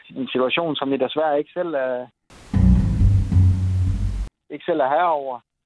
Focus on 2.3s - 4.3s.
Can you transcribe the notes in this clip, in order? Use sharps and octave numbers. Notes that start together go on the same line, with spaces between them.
B1 F#2
G#1 E4
G2
F#2
G1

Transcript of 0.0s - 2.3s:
en situation, som vi desværre ikke selv, uh,